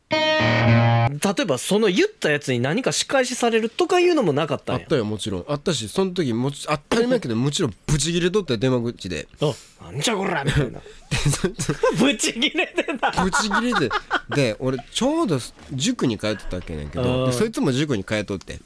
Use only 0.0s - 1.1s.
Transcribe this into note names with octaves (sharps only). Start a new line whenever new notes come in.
D#4
A#2
A#2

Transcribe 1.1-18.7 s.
例えばその言ったやつに何か仕返しされるとかいうのもなかったんや。あったよもちろん。あったしその時もち当たり前やけどもちろんブチギレとったよ電話口で。あなんじゃこらみたいな。でそいつぶち切れてた。ブチギレてで俺ちょうど塾に通ってたわけねんけうんどでそいつも塾に通っとって。